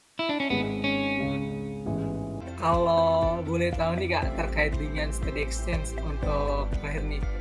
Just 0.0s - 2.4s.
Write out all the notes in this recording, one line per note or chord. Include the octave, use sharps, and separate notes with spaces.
E4
D4
C#4
G#1 G#2 G#3 B3
C#4
C#2 C#3 G#3
A1 G#2 E3 G#3 B3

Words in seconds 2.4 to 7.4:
kalau boleh tahu nih kak terkait dengan study exchange untuk terakhir nih,